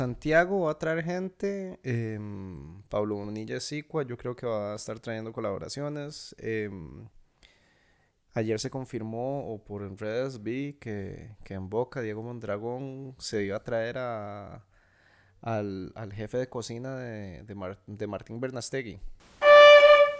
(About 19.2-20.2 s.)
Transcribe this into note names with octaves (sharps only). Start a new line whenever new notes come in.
D5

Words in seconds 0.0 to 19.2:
Santiago va a traer gente. em, Pablo Bonilla Sicua, yo creo que va a estar trayendo colaboraciones. em, ayer se confirmó, o por en redes vi, que, que en Boca Diego Mondragón se iba a traer a, al, al jefe de cocina de, de, Mar- de Martín Bernastegui,